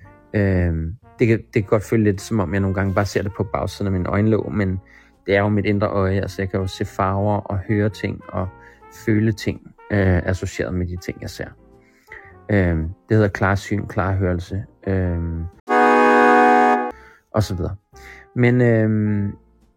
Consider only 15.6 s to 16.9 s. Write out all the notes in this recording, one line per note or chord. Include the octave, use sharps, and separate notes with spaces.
B3 D#4 F#4 G#4